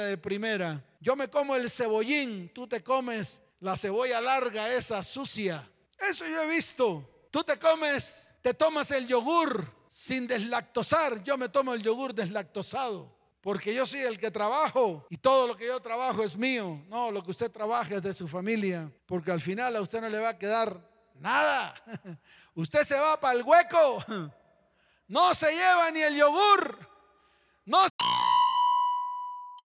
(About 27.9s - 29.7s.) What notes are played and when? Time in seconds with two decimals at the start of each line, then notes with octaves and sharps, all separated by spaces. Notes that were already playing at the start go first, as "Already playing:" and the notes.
28.01 B5 C6